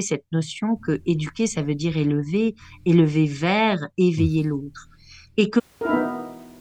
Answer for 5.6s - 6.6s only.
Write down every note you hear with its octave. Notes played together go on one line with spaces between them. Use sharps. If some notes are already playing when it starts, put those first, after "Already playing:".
B3 D#4 E4 A#4